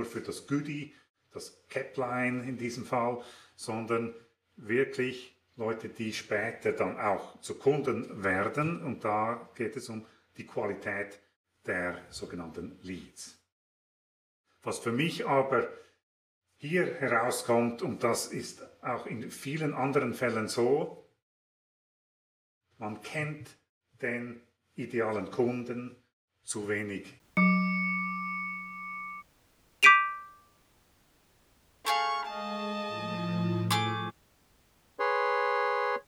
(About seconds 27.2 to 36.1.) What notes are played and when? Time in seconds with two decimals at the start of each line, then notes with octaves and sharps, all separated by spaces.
27.37 F#3 D6 C#7
29.83 D6 G6 B6 D7 D#7 F7
31.86 A3 G#4 F5 C#6
32.26 G#3 D#5 A5
32.87 A2 F3
33.71 A3 G#4 D6
34.99 G#4 B4 C#5 C6